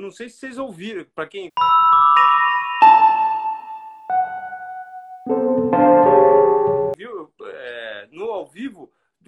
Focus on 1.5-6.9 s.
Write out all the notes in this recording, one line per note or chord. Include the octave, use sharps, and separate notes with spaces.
B5 E6
D6
B5 C#6 A#6 D#7 F7
A5
F#5
B3 C4 A4 C5
D4 C5 F5 A5
G4 G#4 C#5 A5